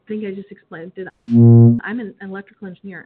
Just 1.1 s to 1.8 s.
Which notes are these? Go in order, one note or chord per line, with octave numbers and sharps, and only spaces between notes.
A#2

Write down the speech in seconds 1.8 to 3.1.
I'm an electrical engineer,